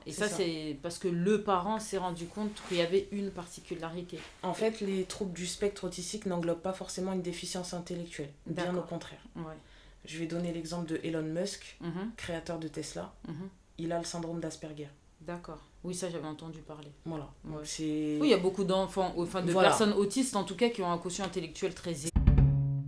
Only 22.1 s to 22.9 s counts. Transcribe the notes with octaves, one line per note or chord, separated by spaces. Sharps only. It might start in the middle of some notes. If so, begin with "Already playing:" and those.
D3
D3
C#3